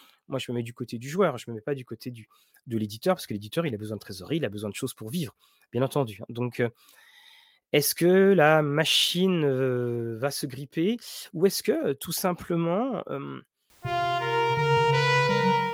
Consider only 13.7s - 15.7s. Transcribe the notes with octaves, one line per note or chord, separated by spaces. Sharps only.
C3 F4
A#4
D3 A#4
C#3
C3
C#3
B4
G3 A#4
F#3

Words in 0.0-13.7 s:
moi, je me mets du côté du joueur, je ne me mets pas du côté du, de l'éditeur, parce que l'éditeur, il a besoin de trésorerie, il a besoin de choses pour vivre, bien entendu. Hein. Donc, est-ce que la machine va se gripper? Ou est-ce que tout simplement